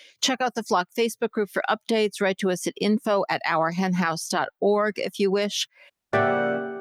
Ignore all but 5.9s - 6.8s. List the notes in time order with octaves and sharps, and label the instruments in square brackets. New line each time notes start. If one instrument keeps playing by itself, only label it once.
[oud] C#3 F3 A#3 [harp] G4 [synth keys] D5 E5 G5 [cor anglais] F#5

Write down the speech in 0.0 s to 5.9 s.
check out the Flock Facebook group for updates. Write to us at info at ourhenhouse.org if you wish.